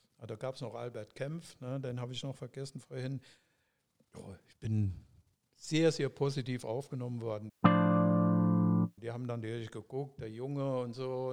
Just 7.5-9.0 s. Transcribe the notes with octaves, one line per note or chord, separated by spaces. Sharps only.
A2 F3 D4 C5 D5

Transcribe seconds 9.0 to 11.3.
Die haben dann natürlich geguckt, der Junge und so.